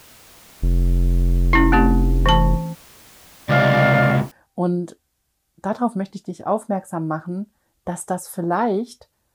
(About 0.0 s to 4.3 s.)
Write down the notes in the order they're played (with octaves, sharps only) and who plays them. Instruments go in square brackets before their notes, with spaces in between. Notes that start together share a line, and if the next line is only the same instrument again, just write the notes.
[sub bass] F1
[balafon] C#4 E4
A3 C4 G4
E3 A5
[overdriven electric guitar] C#2 C3 [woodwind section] D5 D#5 F5